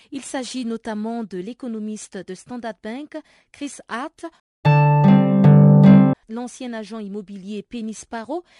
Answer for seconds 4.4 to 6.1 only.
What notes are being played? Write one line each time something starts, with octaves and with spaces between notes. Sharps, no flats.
D3 A5
G3 C4
D3
G3 C4